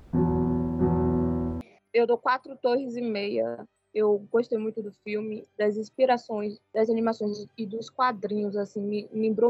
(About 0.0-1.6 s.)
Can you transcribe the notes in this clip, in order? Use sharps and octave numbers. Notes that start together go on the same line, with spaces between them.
E2 B2 F#3
E2 B2 F#3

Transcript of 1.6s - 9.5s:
Eu dou quatro torres e meia. Eu gostei muito do filme, das inspirações, das animações e dos quadrinhos, assim, me lembrou